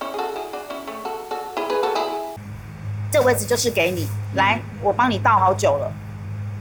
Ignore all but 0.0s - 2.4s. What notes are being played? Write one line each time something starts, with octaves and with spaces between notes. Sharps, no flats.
C#4 E4
G#4
F#4 A4
E4 G#4
D4 F#4
C#4 E4
A3 C#4
F#4 A4
F#4 A4
E4 G#4
G#4 B4
F#4 A4
E4 G#4